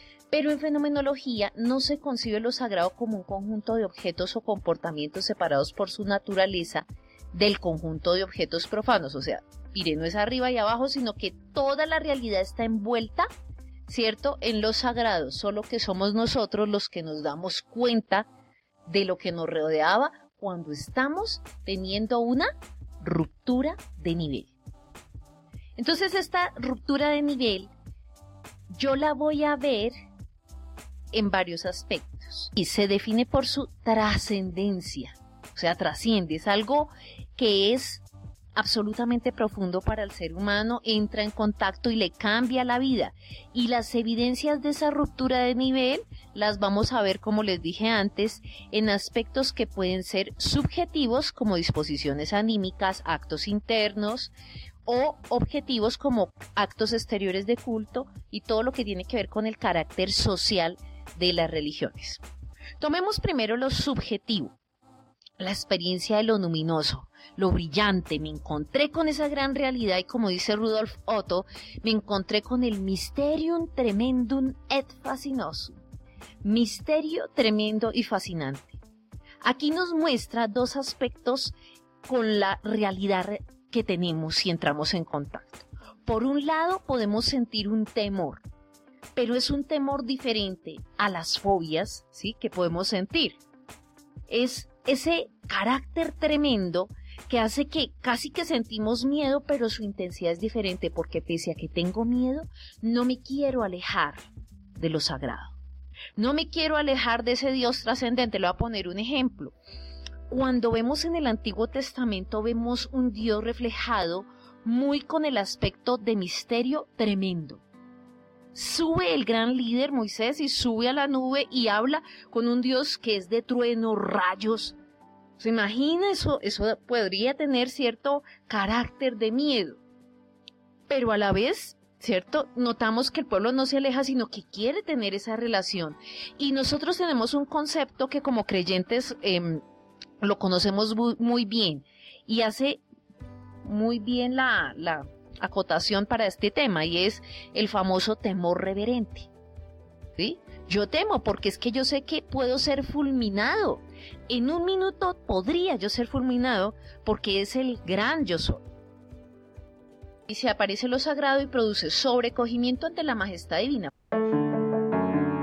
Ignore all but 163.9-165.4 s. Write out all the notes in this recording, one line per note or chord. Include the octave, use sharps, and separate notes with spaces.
A3
D3
A3
A3
F#2
D3